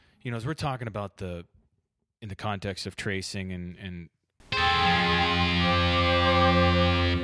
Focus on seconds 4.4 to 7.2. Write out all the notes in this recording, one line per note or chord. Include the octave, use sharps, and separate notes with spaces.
G#4 A4 C5 G5 C6
F2 F3
C5 G5 D6